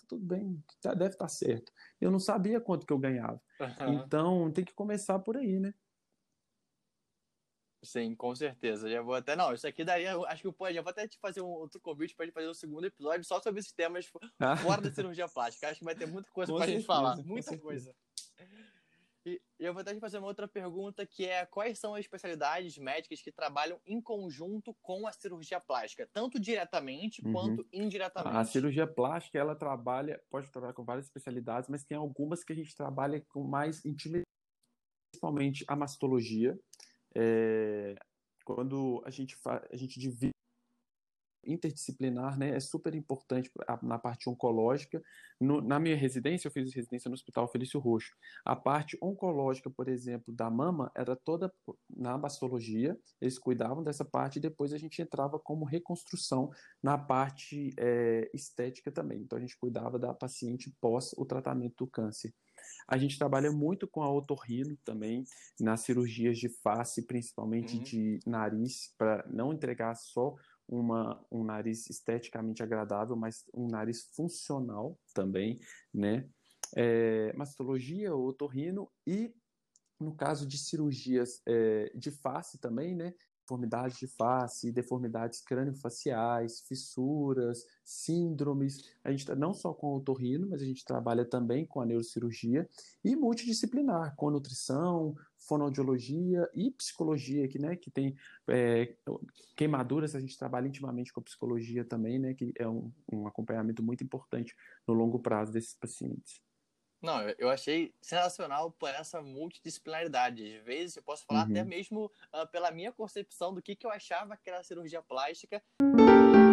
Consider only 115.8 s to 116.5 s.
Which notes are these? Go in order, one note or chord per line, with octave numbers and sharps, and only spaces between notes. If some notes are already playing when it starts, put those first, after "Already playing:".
Already playing: C#4
A#3 A4
G4 A#4
A3 G4